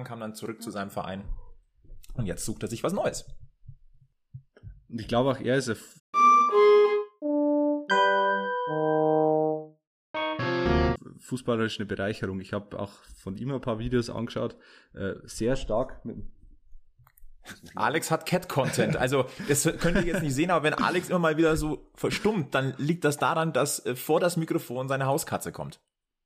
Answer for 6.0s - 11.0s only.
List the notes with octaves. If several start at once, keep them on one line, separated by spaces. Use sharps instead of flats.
D6
G#4 C6
D4
G3 B4 G6
D#3
D#4 C#6
C3 F3 C#5
D1 D2 F#3 A#3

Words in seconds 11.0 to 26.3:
fußballerische Bereicherung. Ich habe auch von ihm ein paar Videos angeschaut, äh, sehr stark mit Alex hat Cat-Content. Also das könnt ihr jetzt nicht sehen, aber wenn Alex immer mal wieder so verstummt, dann liegt das daran, dass äh, vor das Mikrofon seine Hauskatze kommt.